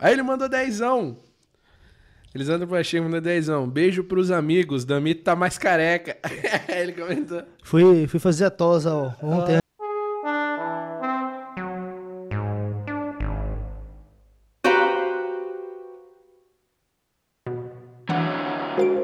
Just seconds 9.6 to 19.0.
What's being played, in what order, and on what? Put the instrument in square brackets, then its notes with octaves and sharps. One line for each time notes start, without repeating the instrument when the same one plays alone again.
[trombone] G#4
D4
E3
C4
[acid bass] F#3
G#2
D4
G#1
[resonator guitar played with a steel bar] F#4 G4 B4 C5 F5 A#5
[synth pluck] B2
[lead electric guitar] D3 F#3 [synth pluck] E3 F#5
[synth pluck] G#3 F5 D7 [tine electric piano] F#4 A#4 C5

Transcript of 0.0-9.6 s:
Aí ele mandou dezão. Elisandro Pacheco mandou dezão. Beijo pros amigos, Damito tá mais careca. ele comentou. Fui, fui fazer a tosa ó, ontem, Ah.